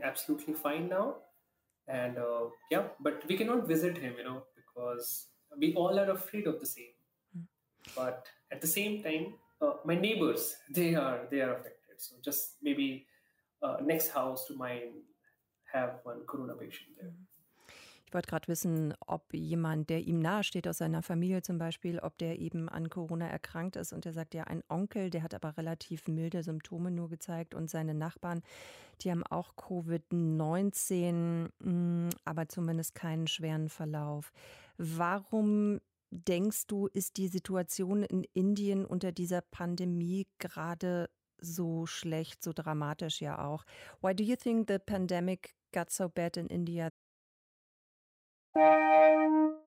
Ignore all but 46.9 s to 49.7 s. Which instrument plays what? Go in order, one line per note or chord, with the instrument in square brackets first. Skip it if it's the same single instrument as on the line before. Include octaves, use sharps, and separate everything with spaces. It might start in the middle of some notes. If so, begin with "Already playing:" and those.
[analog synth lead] D#4 [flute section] D#5 G5